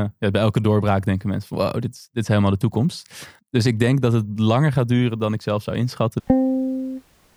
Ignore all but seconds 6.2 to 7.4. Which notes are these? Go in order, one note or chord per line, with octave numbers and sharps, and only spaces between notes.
C4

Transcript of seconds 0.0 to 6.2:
ja, bij elke doorbraak denken mensen van wow, dit, dit is helemaal de toekomst. Dus ik denk dat het langer gaat duren dan ik zelf zou inschatten.